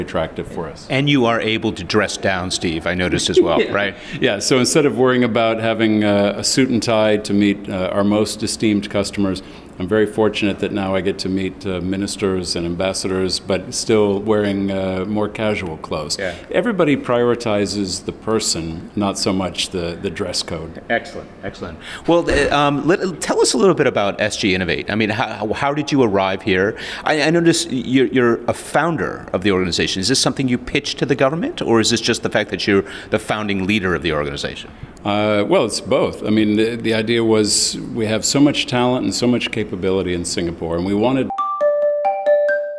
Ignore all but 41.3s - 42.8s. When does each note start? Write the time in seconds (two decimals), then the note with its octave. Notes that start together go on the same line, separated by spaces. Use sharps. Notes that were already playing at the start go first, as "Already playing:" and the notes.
Already playing: G5
41.38 D6
41.61 D5
41.82 D5
42.05 G5
42.26 D5
42.49 G6